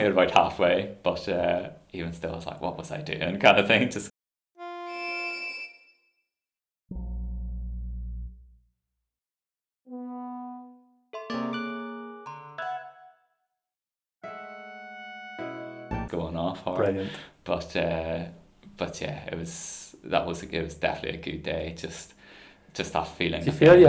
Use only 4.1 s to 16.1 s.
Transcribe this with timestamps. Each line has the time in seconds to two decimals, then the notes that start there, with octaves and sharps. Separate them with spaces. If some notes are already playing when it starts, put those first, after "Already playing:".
4.58 F4
4.91 D7 E7
6.91 A#1 F#3
9.88 B3
11.13 A4 E5 C6
11.30 C3 A#3 G#4 A#4 C#5 D5
11.53 D6 F#6
12.26 D3 A#5 C6
12.58 B3 E5 F#5 E6 F#6 G#6
14.24 G#3 A3 E5 F#5
15.39 B2 G#3 C#4 E4
15.91 A#1 A2 A#3 B4 D5 G5 A5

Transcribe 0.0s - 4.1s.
at about halfway, but uh, even still, was like, what was I doing, kind of thing, just